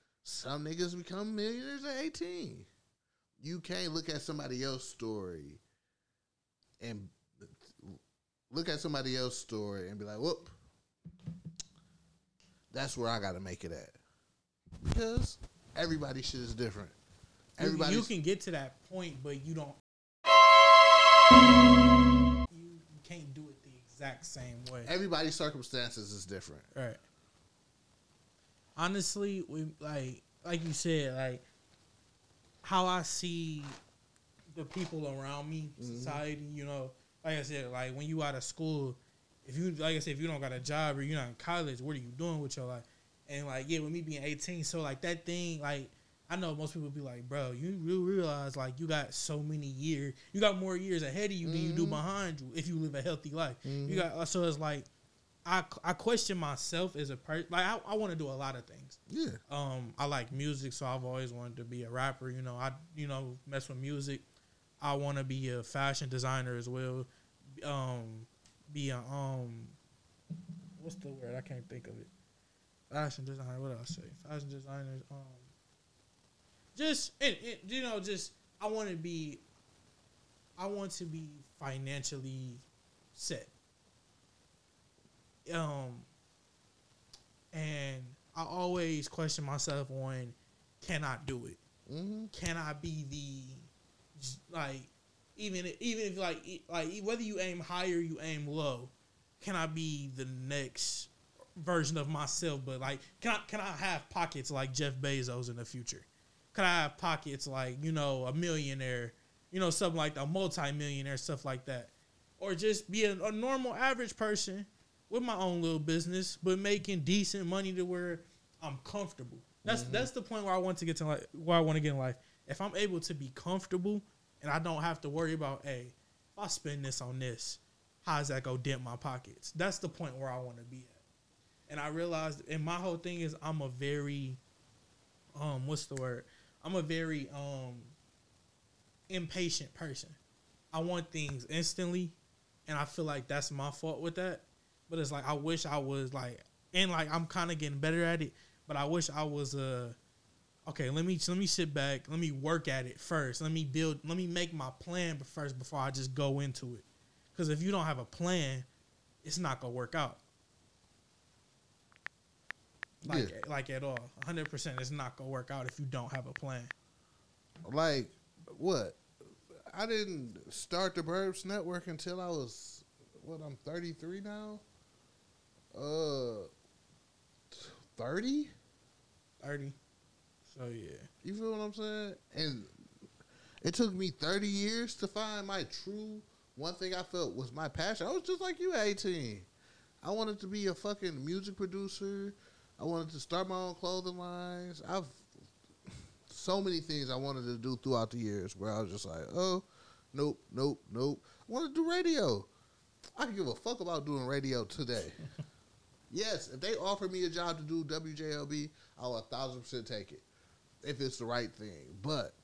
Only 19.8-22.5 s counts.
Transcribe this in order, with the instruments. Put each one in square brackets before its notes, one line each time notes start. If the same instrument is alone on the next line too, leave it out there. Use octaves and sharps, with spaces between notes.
[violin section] C#5 E5 C6
[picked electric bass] C#2 B3 C4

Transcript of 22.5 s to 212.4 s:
You, you can't do it the exact same way. everybody's circumstances is different. Right. Honestly, we like like you said, like how I see the people around me, mm-hmm. society. You know, like I said, like when you out of school, if you like I said, if you don't got a job or you're not in college, what are you doing with your life? And like yeah, with me being 18, so like that thing, like I know most people be like, bro, you realize like you got so many years, you got more years ahead of you than you do behind you if you live a healthy life. You got so it's like I I question myself as a person. Like I, I want to do a lot of things. Yeah. Um, I like music, so I've always wanted to be a rapper. You know, I you know mess with music. I want to be a fashion designer as well. Um, be a um, what's the word? I can't think of it. Fashion designer. What else say? Fashion designers. Um, just it, it, you know, just I want to be. I want to be financially set. Um, and I always question myself on, can I do it? Mm-hmm. Can I be the, like, even even if like like whether you aim high or you aim low, can I be the next version of myself? But like, can I can I have pockets like Jeff Bezos in the future? Can I have pockets like you know a millionaire, you know something like a multi-millionaire stuff like that, or just be a, a normal average person with my own little business, but making decent money to where I'm comfortable. That's that's the point where I want to get to like where I want to get in life. If I'm able to be comfortable and I don't have to worry about, hey, if I spend this on this, how's that go dent my pockets? That's the point where I want to be at. And I realized, and my whole thing is, I'm a very, um, what's the word? I'm a very um impatient person. I want things instantly, and I feel like that's my fault with that. But it's like I wish I was like, and like I'm kind of getting better at it. But I wish I was uh okay. Let me let me sit back. Let me work at it first. Let me build. Let me make my plan first before I just go into it. Because if you don't have a plan, it's not gonna work out. Like Yeah. like at all, hundred percent. It's not gonna work out if you don't have a plan. Like what? I didn't start the Burbs Network until I was what? I'm 33 now. Uh, 30. Thirty. So yeah. You feel what I'm saying? And it took me 30 years to find my true one thing I felt was my passion. I was just like you at 18. I wanted to be a fucking music producer. I wanted to start my own clothing lines. I've so many things I wanted to do throughout the years where I was just like, oh, nope, nope, nope. I want to do radio. I can give a fuck about doing radio today. yes, if they offer me a job to do WJLB, I'll a thousand percent take it if it's the right thing. But